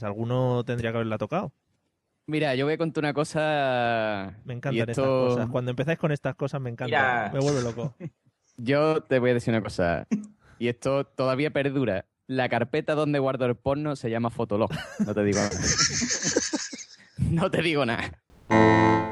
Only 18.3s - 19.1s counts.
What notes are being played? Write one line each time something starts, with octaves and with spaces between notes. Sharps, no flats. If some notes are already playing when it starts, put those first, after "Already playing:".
F2 A2